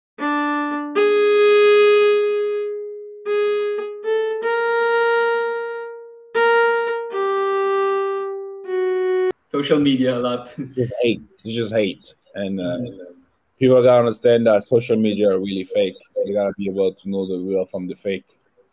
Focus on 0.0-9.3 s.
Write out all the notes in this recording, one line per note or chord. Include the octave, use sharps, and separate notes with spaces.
D4
G#4
G#4
A4
A#4
A#4
G4
F#4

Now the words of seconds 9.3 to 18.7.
social media a lot. it's just hate. It's just hate, and uh, people gotta understand that social media are really fake. You gotta be able to know the real from the fake.